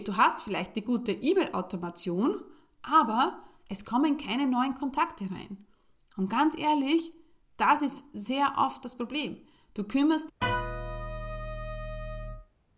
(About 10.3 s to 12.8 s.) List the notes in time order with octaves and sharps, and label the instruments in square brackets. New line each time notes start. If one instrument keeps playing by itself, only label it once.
[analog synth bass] D#1 [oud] F4 B4 [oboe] D#5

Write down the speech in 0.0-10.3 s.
du hast vielleicht die gute E-Mail-Automation, aber es kommen keine neuen Kontakte rein. Und ganz ehrlich, das ist sehr oft das Problem. Du kümmerst